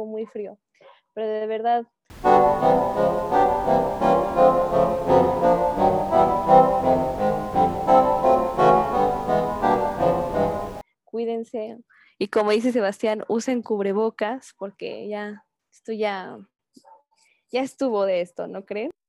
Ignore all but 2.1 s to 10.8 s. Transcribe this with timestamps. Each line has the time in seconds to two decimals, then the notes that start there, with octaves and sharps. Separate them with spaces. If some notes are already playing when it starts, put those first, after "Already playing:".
2.24 D3 G3 B3 D4 F#4
2.60 C3 E3 G3 B3
2.95 C#3 F3 G#3
3.30 F#3 B3 D4 G4
3.65 C3 E3 G3 A#3
4.00 E3 G3 A#3 C#4 F4
4.35 D3 F3 G#3 C4 F4
4.71 C#3 F3 A3
5.06 F2 C#3 F#3 B3
5.41 F3 A#3 D4
5.75 G2 D#3 F#3
6.11 E2 B2 G3 B3 E4
6.46 E3 G3 C4
6.81 F2 C3 D#3
7.16 G#2 D#3 G#3
7.51 F2 D3 G3
7.87 D3 G3 C4 E4 A4
8.22 F#3 A3 C4 F4
8.57 C#3 E3 A3 C#4 F#4
8.92 D3 G3 B3
9.27 E3 G#3 B3
9.62 B2 G3 A#3 D4 G4
9.97 E2 C#3 F3
10.32 G2 E3 G#3